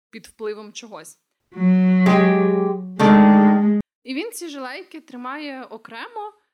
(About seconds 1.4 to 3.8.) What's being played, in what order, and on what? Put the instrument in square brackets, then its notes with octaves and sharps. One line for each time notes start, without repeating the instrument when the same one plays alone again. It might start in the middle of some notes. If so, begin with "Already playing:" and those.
[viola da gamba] F#3
[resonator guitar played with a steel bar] G#3 G4
[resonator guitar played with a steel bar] D3 D#3 A3 [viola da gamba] G#3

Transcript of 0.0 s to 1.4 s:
під впливом чогось.